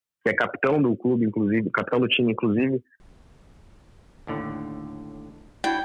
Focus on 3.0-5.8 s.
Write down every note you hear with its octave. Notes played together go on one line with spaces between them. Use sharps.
D#2 A2 D3
D4 E4 F#4 G5